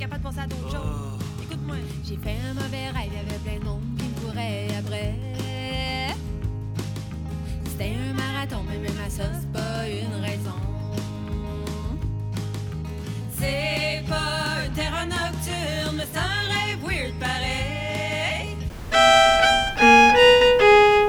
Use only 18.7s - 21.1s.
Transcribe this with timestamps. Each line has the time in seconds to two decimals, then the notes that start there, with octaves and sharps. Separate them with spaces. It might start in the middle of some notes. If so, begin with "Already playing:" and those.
18.92 E5 G5
19.41 G5
19.77 A#3 G#5
20.13 B4 A#5
20.59 G#4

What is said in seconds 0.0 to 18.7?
capable de passer à d'autres choses. Écoute-moi. J'ai fait un mauvais rêve, il y avait plein de monde après. C'était un marathon, mais même à ça, c'est pas une raison. C'est pas une terre nocturne, mais c'est un rêve weird pareil.